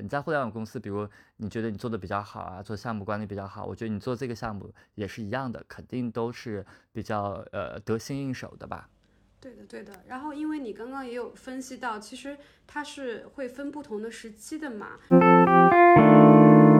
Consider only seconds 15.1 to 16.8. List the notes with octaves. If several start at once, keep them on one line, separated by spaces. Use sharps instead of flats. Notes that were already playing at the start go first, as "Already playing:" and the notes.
Already playing: F3 C4
A4
G4
F4
D#3 A3 D4